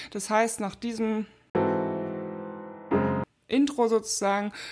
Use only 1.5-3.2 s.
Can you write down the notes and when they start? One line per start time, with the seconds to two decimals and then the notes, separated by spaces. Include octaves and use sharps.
1.55 G#2 E3 C4 F#4 A4
2.91 F#2 C#3 G#3 C4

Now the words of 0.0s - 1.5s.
Das heißt, nach diesem